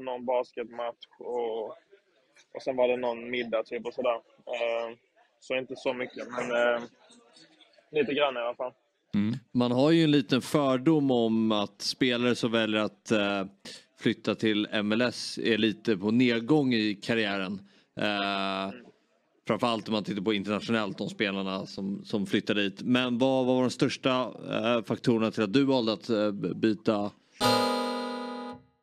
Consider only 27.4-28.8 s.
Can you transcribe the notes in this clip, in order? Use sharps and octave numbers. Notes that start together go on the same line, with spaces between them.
G#3 B3 D4 A#4 C5